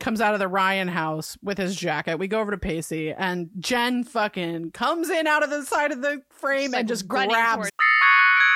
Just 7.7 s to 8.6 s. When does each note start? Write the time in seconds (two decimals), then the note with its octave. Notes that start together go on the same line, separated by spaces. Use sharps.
7.79 D#6 E6 A6 A#6 C7 C#7
8.01 C#6 F#6 G#6 C#7
8.19 F#6
8.37 G#6 D7